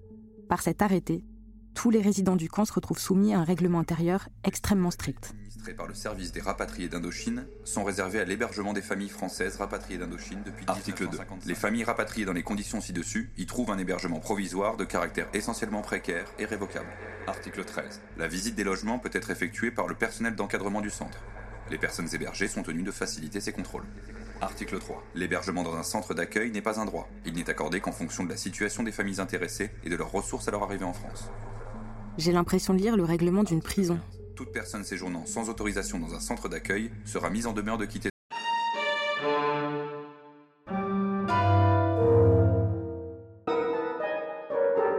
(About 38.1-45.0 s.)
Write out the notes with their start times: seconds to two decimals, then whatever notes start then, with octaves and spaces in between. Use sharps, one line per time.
38.34 A#5
38.75 D5
39.21 D3
40.67 G3
41.28 G2 E4 B4 D5 F5
41.97 F2 G#2 A#4
43.47 E4 A#4 B4 F#5 D#6 E6
43.73 B4 A5
44.00 D#5 G#5
44.50 A#4 B4 C#5 D5
44.75 G4 A4 A#4 A#5